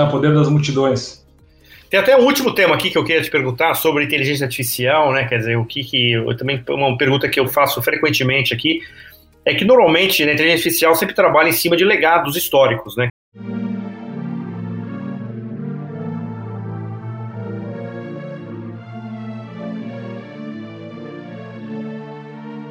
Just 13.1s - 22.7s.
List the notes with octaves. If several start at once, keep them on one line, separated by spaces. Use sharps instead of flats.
A2 G3 A#3 A#4
A2 G3 A#3 A4
C#3 F3 A#3 G4
A2 F3 A#3 A4
C#3 G3 A#3 C#5
A#2 A3
D3 G3 A#3
A2 E3 A#3 A4
A2 G3 A#3 A4
A2 E3 A3 G4
A#2 A3 A4
A2 E3 G3 A#4
A#2 F3 A#3 C#5
D3 F3 A3 C#5
A2 F3 A#3
A#2 A3 F5
A#2 A3 E5
C#3 F3 A3 D5
A#2 G3 A#3 C#5
D3 A3 D5
A2 E3 A3 D5
D3 F3 A#3 D5
A#2 F3 A3 C#5
D3 A3 A4
D3 A3 A4
D3 A3 A#4